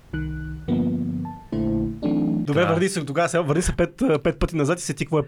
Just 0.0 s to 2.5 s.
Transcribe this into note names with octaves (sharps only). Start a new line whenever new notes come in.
C2 D#3 F#6
G2 D3 F3 A#3 B3
A5
A#1 A#2 D3 A3 E4 C5
E3 F#3 A3 C4 D4 D#4